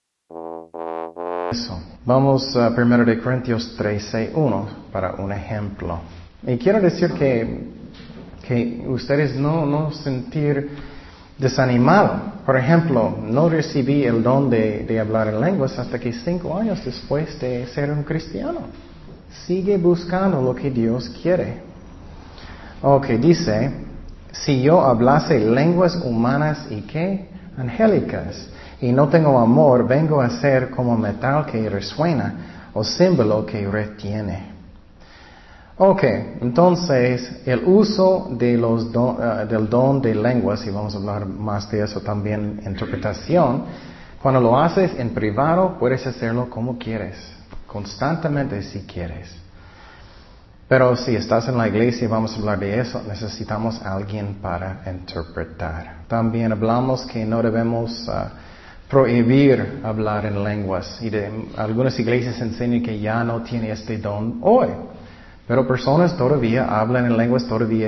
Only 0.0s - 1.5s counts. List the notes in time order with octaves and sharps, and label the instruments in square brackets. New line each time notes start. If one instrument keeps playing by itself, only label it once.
[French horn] E2
E2
F2